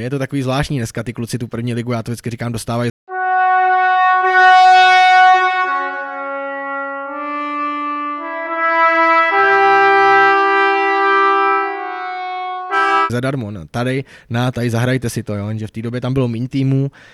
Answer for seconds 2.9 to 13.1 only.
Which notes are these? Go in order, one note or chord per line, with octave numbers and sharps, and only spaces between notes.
F#4
F#4
F#4
C#4
C#4
D4
E4
E4
E4 G4
F#4
E4 G4